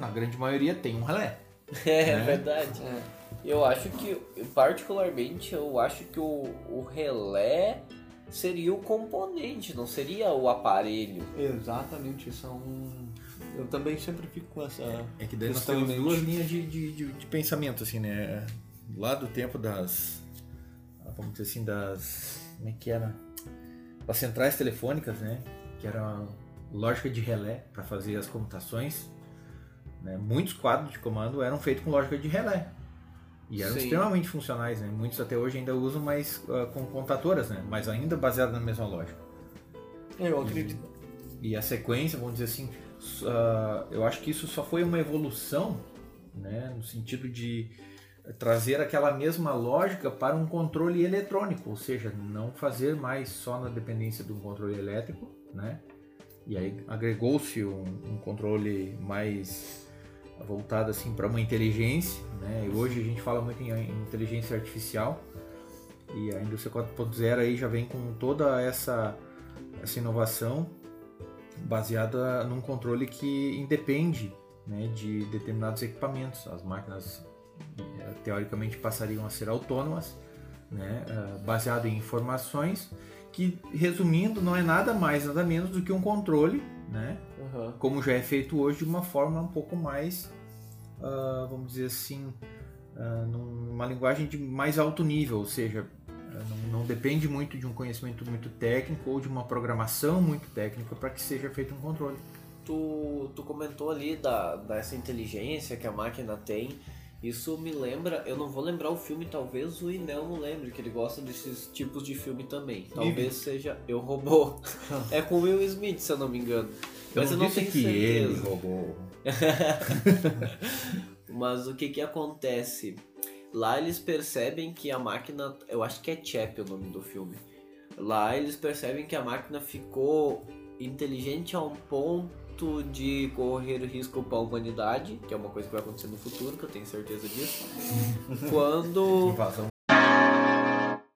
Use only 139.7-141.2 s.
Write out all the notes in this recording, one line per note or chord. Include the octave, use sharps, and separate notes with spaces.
G#2 B2 C#4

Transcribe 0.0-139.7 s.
na grande maioria, tem um relé. É Né? verdade. É. Eu acho que, particularmente, eu acho que o, o relé seria o componente, não seria o aparelho. Exatamente, isso é um. Eu também sempre fico com essa. É que daí nós temos mente. duas linhas de, de, de, de pensamento, assim, né? Lá do tempo das. Vamos dizer assim, das. Como é que era? Das centrais telefônicas, né? Que era lógica de relé para fazer as comutações. Né? Muitos quadros de comando eram feitos com lógica de relé. E eram Sim. extremamente funcionais, né? Muitos até hoje ainda usam, mas ah, com contatoras, né? Mas ainda baseado na mesma lógica. Eu acredito. E a sequência, vamos dizer assim, ah, eu acho que isso só foi uma evolução, né, no sentido de trazer aquela mesma lógica para um controle eletrônico, ou seja, não fazer mais só na dependência do controle elétrico, né? E aí agregou-se um, um controle mais voltado assim para uma inteligência, né? E hoje a gente fala muito em, em inteligência artificial e a indústria 4.0 aí já vem com toda essa essa inovação baseada num controle que independe né, de determinados equipamentos. As máquinas eh, teoricamente passariam a ser autônomas, né, eh, baseado em informações que, resumindo, não é nada mais nada menos do que um controle, né, Aham. como já é feito hoje de uma forma um pouco mais, ah, vamos dizer assim, ah, numa linguagem de mais alto nível, ou seja, ah, não, não depende muito de um conhecimento muito técnico ou de uma programação muito técnica para que seja feito um controle. Tu, tu comentou ali da, dessa inteligência que a máquina tem. Isso me lembra, eu não vou lembrar o filme, talvez o Inel não lembre, que ele gosta desses tipos de filme também. Talvez seja Eu Robô. é com Will Smith, se eu não me engano. Mas eu não, disse tenho que ele certeza. roubou. Mas o que que acontece? Lá eles percebem que a máquina, eu acho que é Chap o nome do filme. Lá eles percebem que a máquina ficou inteligente a um ponto de correr risco para a humanidade, que é uma coisa que vai acontecer no futuro, que eu tenho certeza disso. Quando Invasão